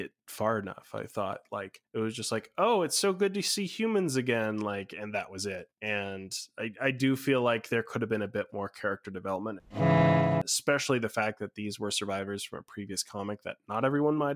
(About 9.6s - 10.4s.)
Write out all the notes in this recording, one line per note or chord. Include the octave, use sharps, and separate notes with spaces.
G#2 C#3 E3